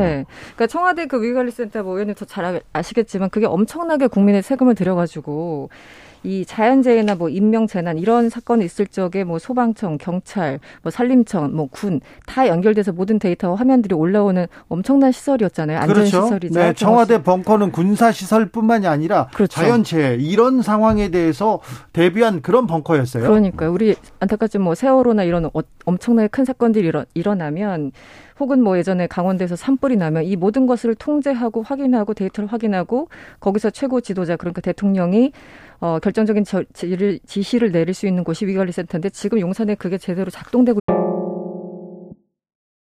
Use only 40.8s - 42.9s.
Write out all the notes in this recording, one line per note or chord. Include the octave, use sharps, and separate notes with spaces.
F3 F#3 G#3 D5